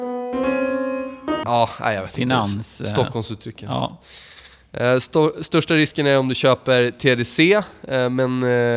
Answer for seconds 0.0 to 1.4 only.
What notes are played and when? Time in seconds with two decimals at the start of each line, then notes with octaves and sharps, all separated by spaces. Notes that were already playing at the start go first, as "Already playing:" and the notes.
Already playing: B3
0.33 C4
0.43 C#4
1.28 D#4